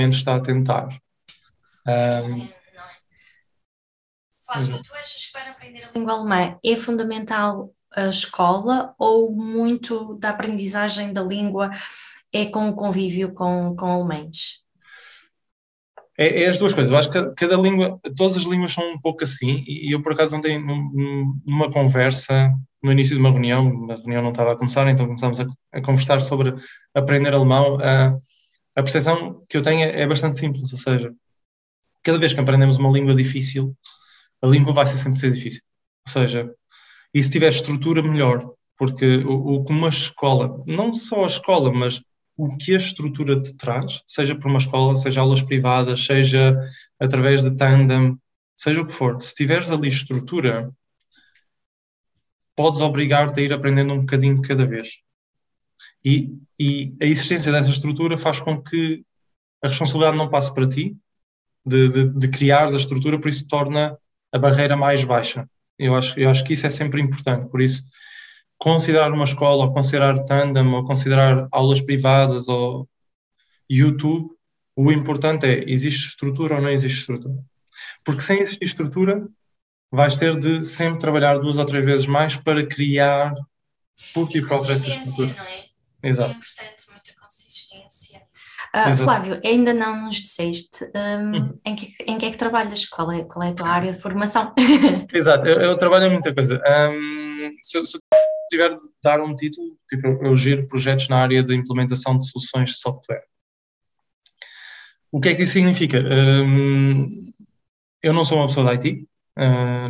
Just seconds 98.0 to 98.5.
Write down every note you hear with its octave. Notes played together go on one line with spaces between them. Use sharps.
D#5